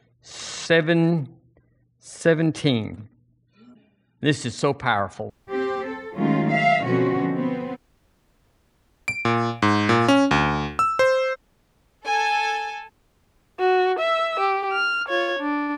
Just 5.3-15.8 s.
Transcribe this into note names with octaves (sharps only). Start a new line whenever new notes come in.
C4 G4
A4
D#3 F#3 G#3 A3 C#4 F4
E5 F5
B2 D3 F3 C4 C#4 F#4
B3 C4
D7
A#2
G#2
A#2
C#4
D2
E6
C5
A4 G#5
F#4
E5 E6
G4
F6
F4 C#5
D4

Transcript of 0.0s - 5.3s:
7, 17. This is so powerful.